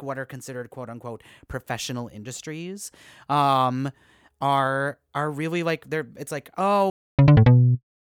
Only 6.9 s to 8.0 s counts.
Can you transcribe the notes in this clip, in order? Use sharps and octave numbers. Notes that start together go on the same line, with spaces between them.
C#3
D3
A2
B2